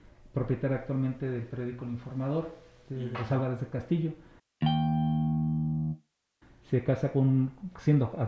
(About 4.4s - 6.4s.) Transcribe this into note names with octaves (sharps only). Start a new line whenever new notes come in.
D#2 G5